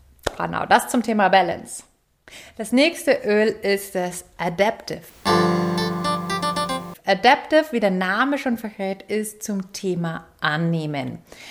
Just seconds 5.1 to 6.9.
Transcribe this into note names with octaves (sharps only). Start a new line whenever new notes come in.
G2 D3 F3 A4
A4
D4
G4
D4
D4
C4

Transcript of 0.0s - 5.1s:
Genau, das zum Thema Balance. Das nächste Öl ist das Adaptive.